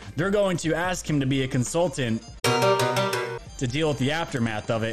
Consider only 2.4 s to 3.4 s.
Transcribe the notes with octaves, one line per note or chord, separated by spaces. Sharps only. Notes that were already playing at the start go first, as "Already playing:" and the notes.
B2 A#4
G3
B2
G3
B2